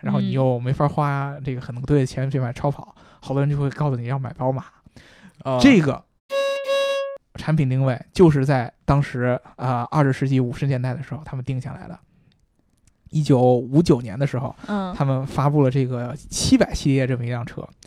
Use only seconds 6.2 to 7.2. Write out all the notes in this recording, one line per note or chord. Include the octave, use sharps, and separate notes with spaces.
C#5
C#5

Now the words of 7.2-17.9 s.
产品定位就是在当时啊二十世纪五十年代的时候他们定下来的。一九五九年的时候，嗯，他们发布了这个七百系列这么一辆车